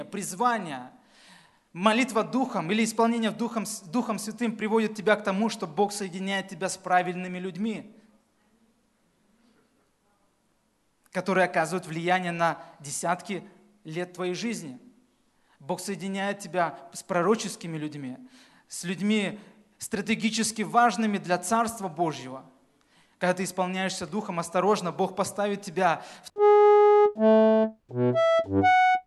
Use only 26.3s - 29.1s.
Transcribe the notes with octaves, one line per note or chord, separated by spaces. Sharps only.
G#4
A3
B2
E5
G2
F#5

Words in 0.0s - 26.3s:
призвания. Молитва Духом или исполнение Духом, Духом Святым приводит тебя к тому, что Бог соединяет тебя с правильными людьми, которые оказывают влияние на десятки лет твоей жизни. Бог соединяет тебя с пророческими людьми, с людьми стратегически важными для Царства Божьего. Когда ты исполняешься Духом, осторожно, Бог поставит тебя в